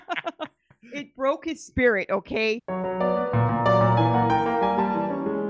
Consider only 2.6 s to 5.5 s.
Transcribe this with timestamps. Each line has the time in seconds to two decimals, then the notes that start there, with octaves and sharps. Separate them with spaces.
2.68 F#3 C#5
2.84 F#3
3.00 B3 D5
3.17 B3
3.33 A#2
3.49 A#2
3.66 F#3 D5
3.81 A#2
3.97 E3 G#5
4.14 A#3 F#5
4.30 A#3 G5
4.46 A#3
4.61 G3 G#5
4.78 G3 A5
4.94 E3
5.10 C#4
5.26 G#3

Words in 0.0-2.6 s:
It broke his spirit, okay?